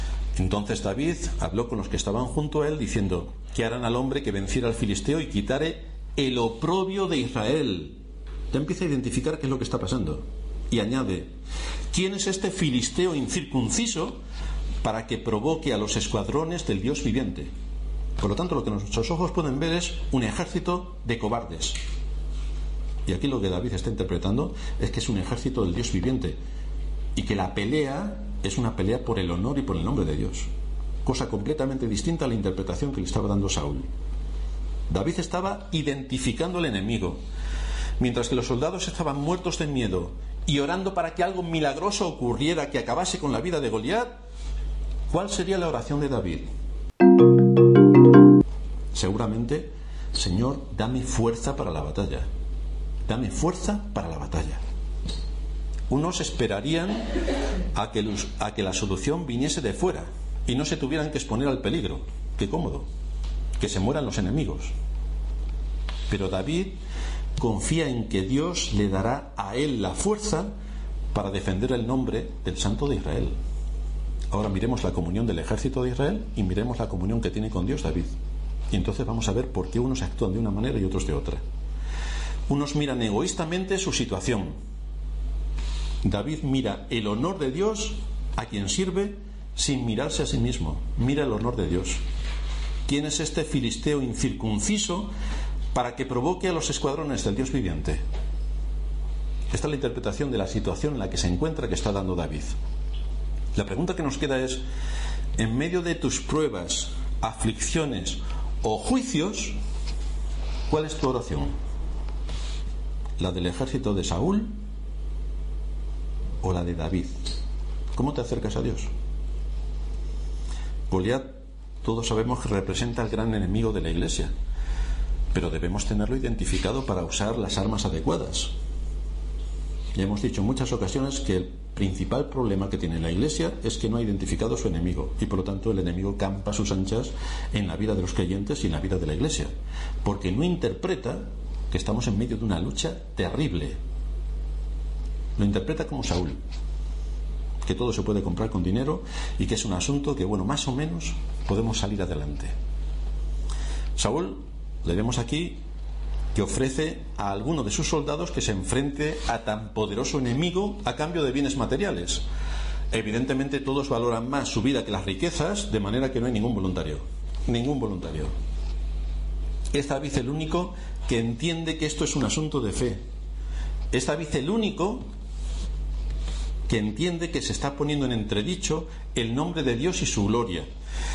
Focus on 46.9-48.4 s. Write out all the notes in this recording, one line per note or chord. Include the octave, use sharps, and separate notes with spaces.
G3 C4 F4
C3 F4 A#4
G3
C3 F4 A#4
G3 D4 G4
C3 C4 F4
A#4
G3 D4 G4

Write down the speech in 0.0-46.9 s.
entonces David habló con los que estaban junto a él diciendo, que harán al hombre que venciera al filisteo y quitare el oprobio de Israel? Ya empieza a identificar qué es lo que está pasando. Y añade, ¿quién es este filisteo incircunciso para que provoque a los escuadrones del Dios viviente? Por lo tanto, lo que nuestros ojos pueden ver es un ejército de cobardes. Y aquí lo que David está interpretando es que es un ejército del Dios viviente y que la pelea es una pelea por el honor y por el nombre de Dios. Cosa completamente distinta a la interpretación que le estaba dando Saúl. David estaba identificando al enemigo. Mientras que los soldados estaban muertos de miedo y orando para que algo milagroso ocurriera que acabase con la vida de Goliat, ¿cuál sería la oración de David?